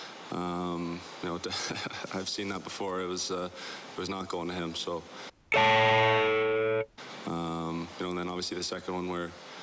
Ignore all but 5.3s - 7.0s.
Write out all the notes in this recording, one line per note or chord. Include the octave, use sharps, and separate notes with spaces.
A4 C#5 A5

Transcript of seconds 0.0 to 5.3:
um, you know, I've seen that before. It was uh, it was not going to him. So